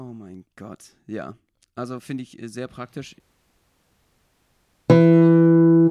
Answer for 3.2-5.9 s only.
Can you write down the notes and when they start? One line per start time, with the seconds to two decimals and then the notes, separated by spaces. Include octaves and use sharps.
4.90 E3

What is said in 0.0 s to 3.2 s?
Oh mein Gott, ja. Also finde ich äh, sehr praktisch.